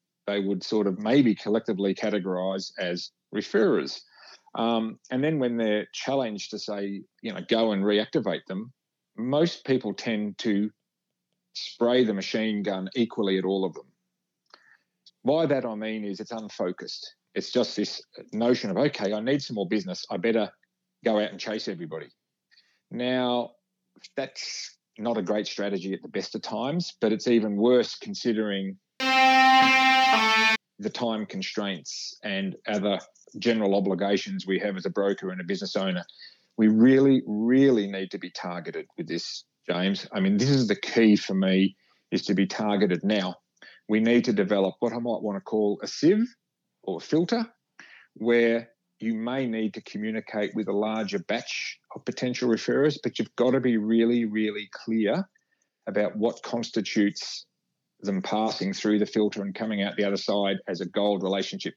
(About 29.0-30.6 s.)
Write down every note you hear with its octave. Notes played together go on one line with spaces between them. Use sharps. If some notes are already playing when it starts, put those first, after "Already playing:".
Already playing: C4
C4
A3